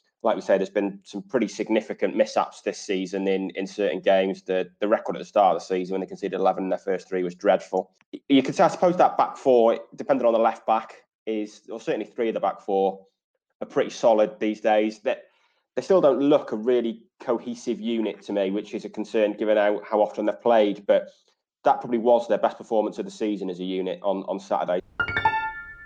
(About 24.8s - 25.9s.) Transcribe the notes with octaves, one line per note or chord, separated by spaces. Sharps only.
F6
C#7
A6
A5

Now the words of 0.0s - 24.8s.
like we said, there's been some pretty significant mishaps this season in, in certain games. The the record at the start of the season when they conceded 11 in their first three was dreadful. You could say, I suppose, that back four, depending on the left back, is, or certainly three of the back four, are pretty solid these days. That they still don't look a really cohesive unit to me, which is a concern given how, how often they've played. But that probably was their best performance of the season as a unit on, on Saturday.